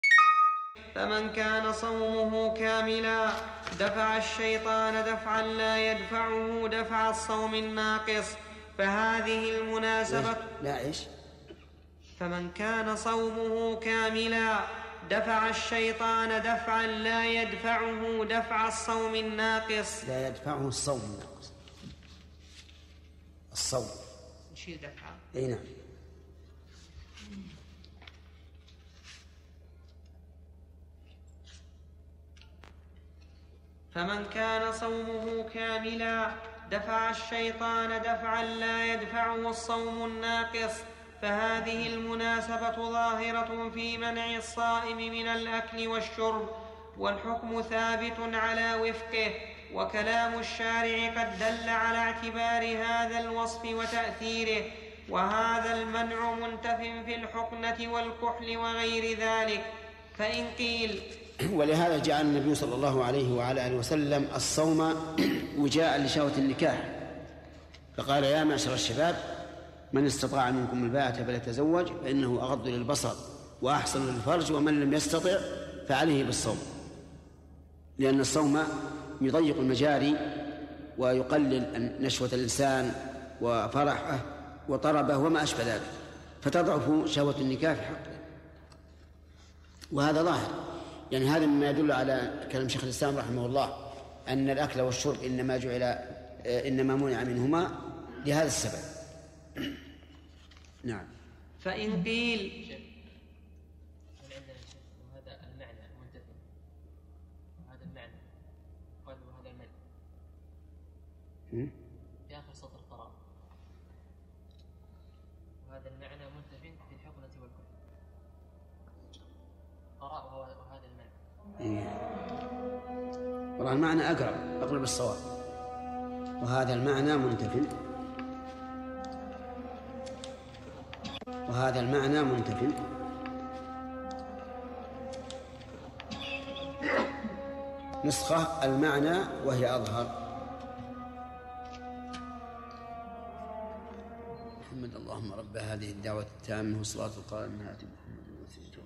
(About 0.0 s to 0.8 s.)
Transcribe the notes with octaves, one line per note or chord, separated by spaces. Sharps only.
C#7
A#6
D#6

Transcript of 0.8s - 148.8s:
فمن كان صومه كاملا دفع الشيطان دفعا لا يدفعه دفع الصوم الناقص فهذه المناسبة لا إيش؟ فمن كان صومه كاملا دفع الشيطان دفعا لا يدفعه دفع الصوم الناقص. لا يدفعه الصوم الناقص. الصوم. نشيل دفعه أي نعم. فمن كان صومه كاملا دفع الشيطان دفعا لا يدفعه الصوم الناقص. فهذه المناسبة ظاهرة في منع الصائم من الأكل والشرب والحكم ثابت على وفقه وكلام الشارع قد دل على اعتبار هذا الوصف وتأثيره وهذا المنع منتف في الحقنه والكحل وغير ذلك. فإن قيل ولهذا جعل النبي صلى الله عليه وعلى آله وسلم الصوم وجاء لشهوة النكاح. فقال يا معشر الشباب من استطاع منكم الباءة فليتزوج فإنه أغض للبصر وأحسن للفرج ومن لم يستطع فعليه بالصوم. لأن الصوم يضيق المجاري ويقلل نشوة الإنسان وفرحه وطربه وما أشبه ذلك. فتضعف شهوة النكاح في حقه وهذا ظاهر. يعني هذا مما يدل على كلام شيخ الإسلام رحمه الله أن الأكل والشرب إنما جعل إنما منع منهما لهذا السبب. نعم. فإن قيل المعنى منتفي. وهذا المعنى. قال وهذا المعنى؟ في آخر سطر قراء وهذا المعنى منتف في الحقنة والكفر. قراء وهذا المعنى. إيه. والله المعنى أقرب أقرب الصواب وهذا المعنى منتف وهذا المعنى منتف نسخة المعنى وهي أظهر. محمد اللهم رب هذه الدعوة التامة والصلاة القائمة آت محمد الوسيلة